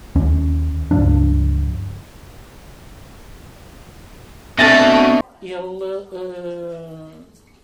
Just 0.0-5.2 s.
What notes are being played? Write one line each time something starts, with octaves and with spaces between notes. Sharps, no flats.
D#2 C#4
C#2 G2 F3 D4
B2 A3 C4 D4 E5 A6 A#6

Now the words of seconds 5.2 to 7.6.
ele uh,